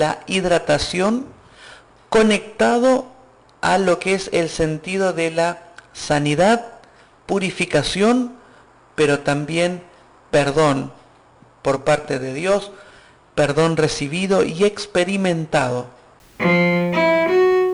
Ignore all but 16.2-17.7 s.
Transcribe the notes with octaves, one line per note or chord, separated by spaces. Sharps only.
F3
E4
F#4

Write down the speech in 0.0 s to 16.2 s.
la hidratación conectado a lo que es el sentido de la sanidad, purificación, pero también perdón por parte de Dios, perdón recibido y experimentado.